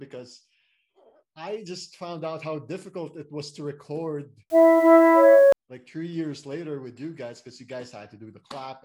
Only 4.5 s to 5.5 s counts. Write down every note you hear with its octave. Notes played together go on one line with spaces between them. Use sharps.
E4 E5
E4
C#5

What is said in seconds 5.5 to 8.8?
like three years later with you guys because you guys had to do the clap